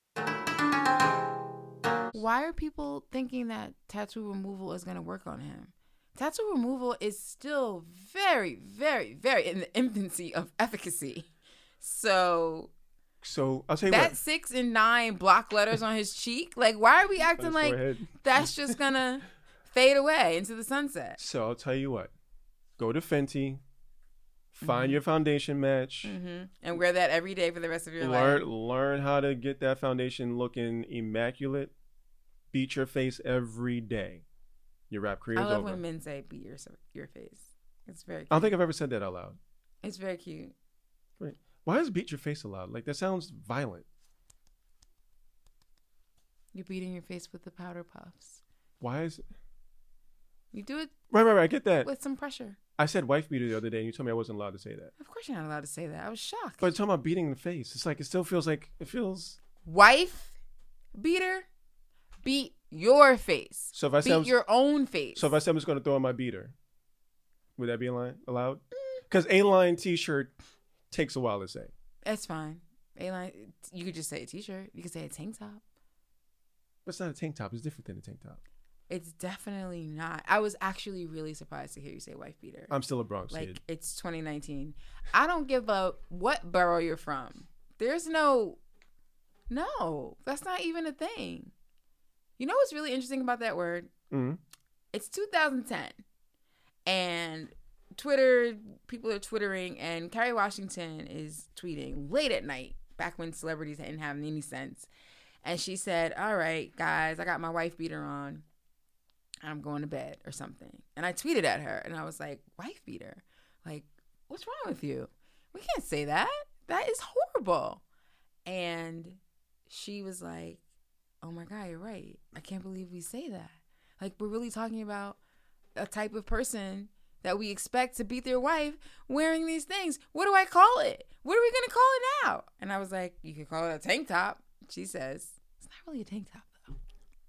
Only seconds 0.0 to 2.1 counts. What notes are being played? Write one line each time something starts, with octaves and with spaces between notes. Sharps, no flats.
A#2 F#3 A3
E4
E4
D4
C#4
C4
C3 E3 G#3 C4
A#2 F#3 A#3